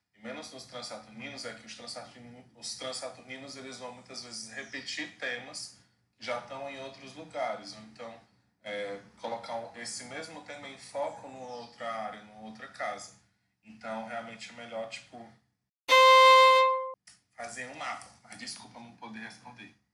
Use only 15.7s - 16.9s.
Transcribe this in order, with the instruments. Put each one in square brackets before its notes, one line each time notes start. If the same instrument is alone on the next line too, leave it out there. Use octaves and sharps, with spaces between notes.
[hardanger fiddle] C5